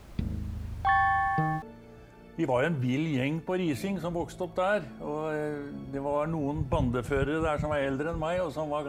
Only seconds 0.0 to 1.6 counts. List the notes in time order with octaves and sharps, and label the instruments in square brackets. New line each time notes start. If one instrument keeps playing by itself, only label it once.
[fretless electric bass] D#1 G#1 D#2
[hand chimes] G5 C#6 A6
[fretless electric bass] D#3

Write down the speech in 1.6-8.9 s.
vi var en vill gjeng på Rising som vokste opp der. Og eh, det var noen bandeførere der som var eldre enn meg, og som var